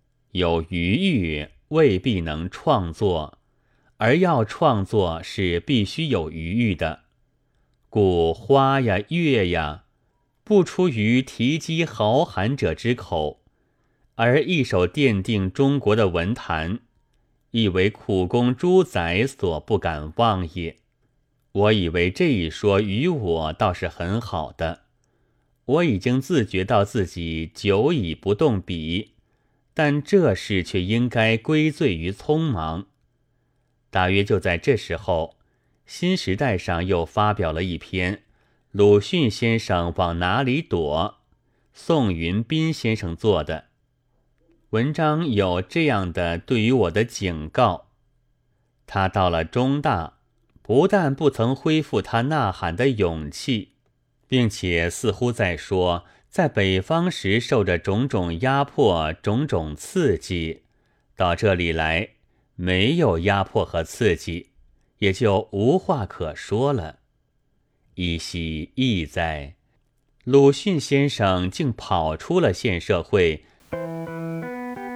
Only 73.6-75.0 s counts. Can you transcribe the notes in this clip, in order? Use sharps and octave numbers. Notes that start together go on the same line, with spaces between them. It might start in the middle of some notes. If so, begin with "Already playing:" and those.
E3 C5
E3 B4
B3 B4
B3 G4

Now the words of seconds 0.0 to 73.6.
有余欲未必能创作，而要创作是必须有余欲的。故花呀月呀，不出于提及豪寒者之口。而一手奠定中国的文坛，亦为苦工诸宰所不敢忘也。我以为这一说与我倒是很好的。我已经自觉到自己久已不动笔，但这事却应该归罪于匆忙。大约就在这时候，《新时代》上又发表了一篇《鲁迅先生往哪里躲》，宋云斌先生做的。文章有这样的对于我的警告：他到了中大，不但不曾恢复他呐喊的勇气，并且似乎在说，在北方时受着种种压迫、种种刺激，到这里来没有压迫和刺激，也就无话可说了。依稀意在，鲁迅先生竟跑出了现社会，